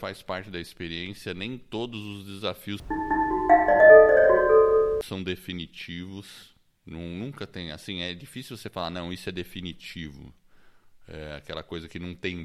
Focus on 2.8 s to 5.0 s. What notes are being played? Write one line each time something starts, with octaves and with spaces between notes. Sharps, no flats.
D#4
D#4
F#4
D#4 F5
D#4 D5
D#5
A4
C5 D5
C#5
D5
F#4
A4
A4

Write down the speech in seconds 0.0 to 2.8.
faz parte da experiência. Nem todos os desafios